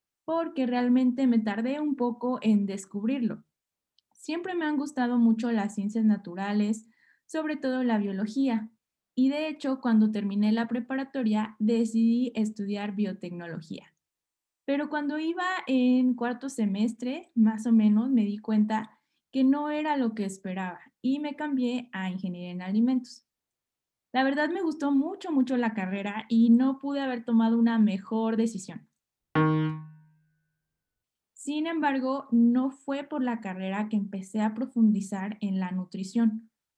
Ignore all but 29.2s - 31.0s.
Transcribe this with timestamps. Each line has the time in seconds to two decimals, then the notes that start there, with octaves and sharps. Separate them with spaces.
29.35 D#3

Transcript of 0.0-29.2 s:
porque realmente me tardé un poco en descubrirlo. Siempre me han gustado mucho las ciencias naturales, sobre todo la biología. Y de hecho, cuando terminé la preparatoria, decidí estudiar biotecnología. Pero cuando iba en cuarto semestre, más o menos, me di cuenta que no era lo que esperaba y me cambié a ingeniería en alimentos. La verdad me gustó mucho, mucho la carrera y no pude haber tomado una mejor decisión.